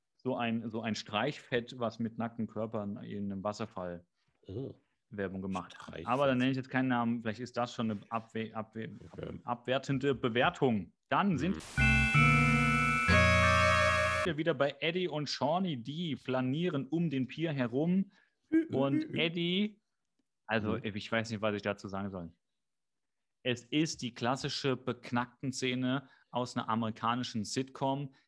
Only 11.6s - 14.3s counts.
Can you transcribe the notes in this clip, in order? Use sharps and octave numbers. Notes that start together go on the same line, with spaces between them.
C2 A3 G5 F#6 C7 E7
A#1 D3 A#3 B3 E6 C#7 D7
F2 A#2 C#5 D#5 G#6
D6 G6 A6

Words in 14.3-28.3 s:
wir wieder bei Eddie und Shawnee, die flanieren um den Pier herum. Und Eddie also mhm. ich weiß nicht, was ich dazu sagen soll. Es ist die klassische beknackten Szene aus einer amerikanischen Sitcom.